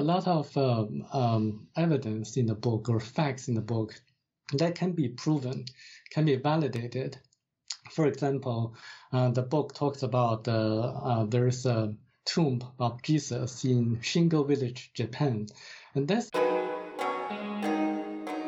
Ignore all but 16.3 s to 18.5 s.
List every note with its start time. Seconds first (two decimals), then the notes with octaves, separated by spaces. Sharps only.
16.34 D#3 F#3 G#3 D#4 B4
16.99 B2 F#3 C#4
17.31 G#3
17.62 D#3 F#3 D#4
18.27 F#3 B3 D#4